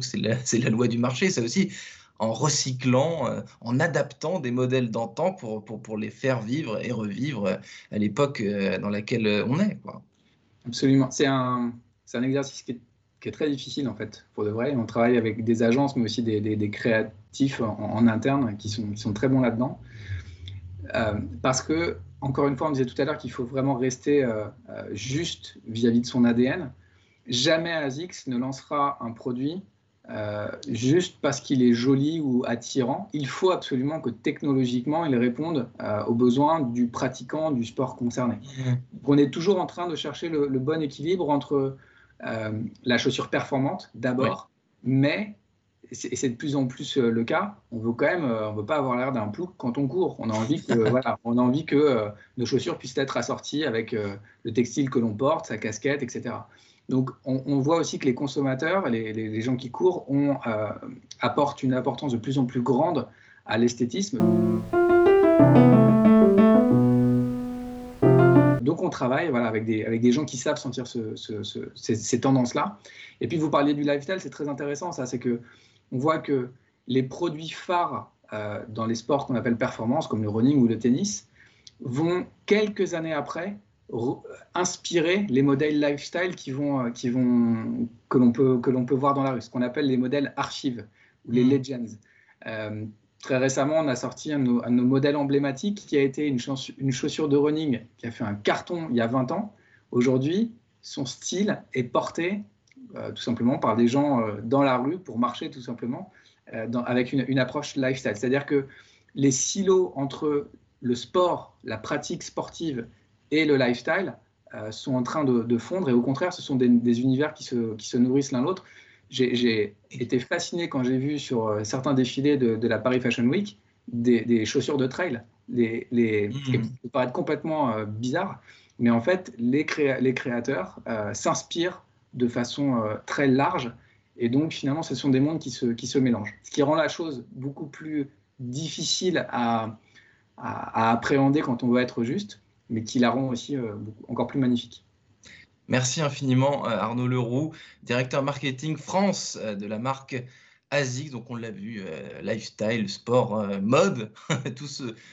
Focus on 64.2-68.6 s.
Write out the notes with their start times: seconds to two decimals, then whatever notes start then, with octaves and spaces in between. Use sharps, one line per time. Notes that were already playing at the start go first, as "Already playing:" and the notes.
Already playing: A2 F3
64.73 F4
64.89 F4
65.06 G4
65.23 E4
65.39 C3 E3 D4
65.55 B3
65.72 A3
65.88 A3
66.05 A3
66.21 G3
66.38 A3
66.54 B3
66.71 B2
68.02 C3 F3 G4
68.19 F4
68.36 D4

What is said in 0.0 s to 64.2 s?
que c'est la, la loi du marché, ça aussi en recyclant, en adaptant des modèles d'antan pour, les faire vivre et revivre à l'époque dans laquelle on est. Absolument. C'est un, exercice qui est très difficile en fait, pour de vrai. On travaille avec des agences, mais aussi des, créatifs en, interne qui sont, très bons là-dedans. Euh, parce que, encore une fois, on disait tout à l'heure qu'il faut vraiment rester euh, euh, juste vis-à-vis de son ADN. Jamais ASICS ne lancera un produit juste parce qu'il est joli ou attirant. Il faut absolument que technologiquement, il réponde aux besoins du pratiquant du sport concerné. Mmh. On est toujours en train de chercher le, le bon équilibre entre euh, la chaussure performante d'abord, mais et c'est de plus en plus euh, le cas, on veut quand même, euh, on veut pas avoir l'air d'un plouc quand on court. On a envie que, voilà, on a envie que nos chaussures puissent être assorties avec le textile que l'on porte, sa casquette, etc. Donc, on, voit aussi que les consommateurs, les, gens qui courent, ont, apportent une importance de plus en plus grande à l'esthétisme.